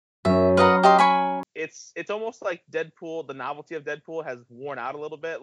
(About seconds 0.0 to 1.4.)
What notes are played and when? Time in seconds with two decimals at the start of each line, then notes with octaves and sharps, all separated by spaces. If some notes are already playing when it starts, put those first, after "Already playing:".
0.25 F#2 C#4 E5
0.57 B4 D#5 F5 F#5 A#5
0.83 G4 D#5 C6
0.98 C#5 G#5 B5